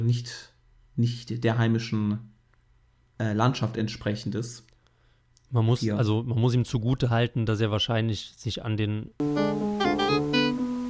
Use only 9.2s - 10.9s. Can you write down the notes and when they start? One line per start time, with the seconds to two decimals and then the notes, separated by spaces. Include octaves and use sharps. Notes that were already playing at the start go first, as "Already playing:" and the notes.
Already playing: D3
9.36 G#3 D4
9.61 G#3
9.80 G4
9.84 D2 F4
9.99 G4
10.09 D3 G#4
10.33 B3 B4
10.58 B3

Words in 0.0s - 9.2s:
nicht, nicht der heimischen äh, Landschaft entsprechend ist. Man muss, Hier. also man muss ihm zugute halten, dass er wahrscheinlich sich an den